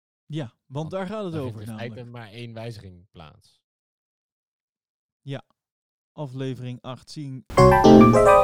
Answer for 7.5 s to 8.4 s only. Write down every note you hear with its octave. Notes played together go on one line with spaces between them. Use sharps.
C2 F#4 C#5 C6
G5 A5 B5
C3 A3 C4 D#4 G4
A#2 D6
G#4 C5 D#5 E5
C5 D5 G5 B5 D6 D#6